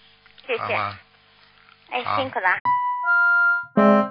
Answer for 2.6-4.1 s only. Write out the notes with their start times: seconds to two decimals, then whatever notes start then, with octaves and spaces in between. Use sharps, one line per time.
2.65 B5
3.06 F5
3.77 G#3 C4 D5 E5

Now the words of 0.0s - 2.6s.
谢谢。好吗？哎，辛苦了。